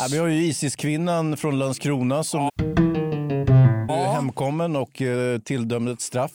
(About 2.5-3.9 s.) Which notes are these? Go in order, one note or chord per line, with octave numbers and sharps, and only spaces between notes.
D#3
E3
D#3
D3
C#3
C3
A2